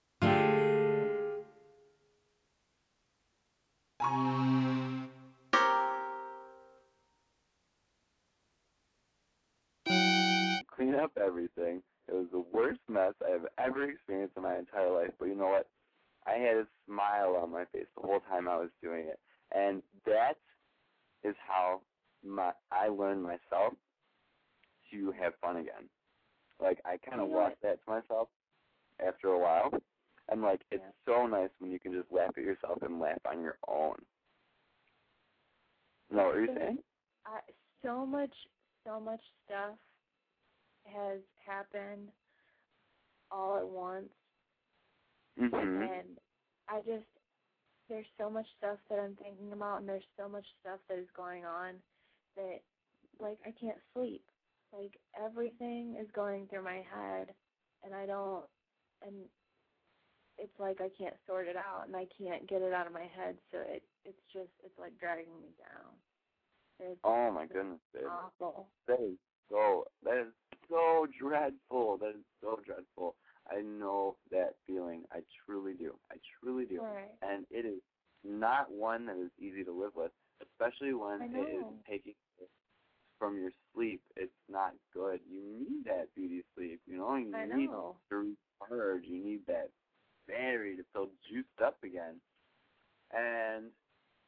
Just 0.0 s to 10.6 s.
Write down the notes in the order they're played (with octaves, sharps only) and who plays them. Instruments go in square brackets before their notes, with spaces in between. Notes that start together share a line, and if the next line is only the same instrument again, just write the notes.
[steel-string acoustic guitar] D3 A3 D4 [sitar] G#3 [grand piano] F4 G4
[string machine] C3 C4 [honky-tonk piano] G#5 A#5 C#6
[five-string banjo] C4 G4 A#4 C#5
[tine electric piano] F#3 E4 [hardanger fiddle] F#5 G5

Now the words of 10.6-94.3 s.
clean up everything. It was the worst mess I have ever experienced in my entire life. But you know what? I had a smile on my face the whole time I was doing it, and that is how my I learned myself to have fun again. Like I kind of You know lost that to myself after a while, and like it's Yeah. so nice when you can just laugh at yourself and laugh on your own. No, what are you Yeah. saying? I, so much, so much stuff has happened all at once, Mhm. and I just there's so much stuff that I'm thinking about, and there's so much stuff that is going on that like I can't sleep. Like everything is going through my head, and I don't, and it's like I can't sort it out, and I can't get it out of my head. So it it's just it's like dragging me down. It's Oh my goodness, babe. awful. That is so that is so dreadful. That is so dreadful. I know that feeling. I truly do. I truly do. Right. And it is not one that is easy to live with, especially when it is taking from your sleep. It's not good. You need that beauty sleep. You know, you I need know. to recharge. You need that battery to feel juiced up again. And